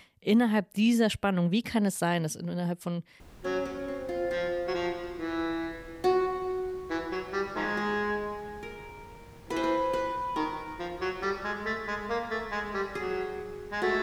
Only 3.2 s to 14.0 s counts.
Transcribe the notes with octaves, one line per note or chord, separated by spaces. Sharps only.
F#3 C#4
C#4
C4
F4
F3 F4
F#3
F3
E3
F#4
E3
F#3
G3
D#3 F3 G#3
G#4
A#4
E3 B4
C5
B4
B4
D#3 A#4
F3
F#3
G3 A4
G#3
A3
G#3
A#3
A3
G#3
G3
F#3 G#4
G#3
A3 F#4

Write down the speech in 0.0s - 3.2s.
innerhalb dieser Spannung, wie kann es sein, dass innerhalb von